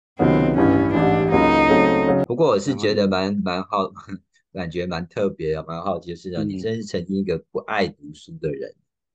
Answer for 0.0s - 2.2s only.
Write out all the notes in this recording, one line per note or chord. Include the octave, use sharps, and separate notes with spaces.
C#2 C3 D#3 F#3 B3 C4
A1 G2 E3 C#4
A1 G#2 E3 G3 D4
C#2 C#3 F#3 A#3 D#4
C#3 F#3 A3 C4
C#3 F#3